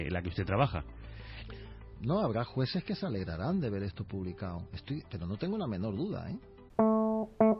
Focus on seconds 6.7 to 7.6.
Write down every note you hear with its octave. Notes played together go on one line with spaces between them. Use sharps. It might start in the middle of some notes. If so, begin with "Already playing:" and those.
A3
A3